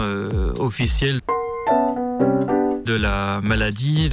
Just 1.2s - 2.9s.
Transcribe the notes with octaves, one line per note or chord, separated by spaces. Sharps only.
A#4 F#5 C6
B3 C#4 E5 A5
B3
C3 G3 C#4
B3 D4 G4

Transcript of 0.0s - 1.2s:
euh, officiel